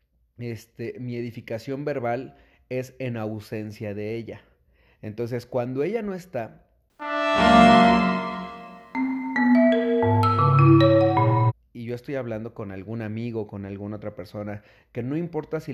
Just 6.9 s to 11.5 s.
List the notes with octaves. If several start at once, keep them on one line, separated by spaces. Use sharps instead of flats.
D4 E5
C#2 F#3 A#3 C6
C4
B3
E5
A#4
G#2
E6
C#3
E4
C#5
F#5
A#2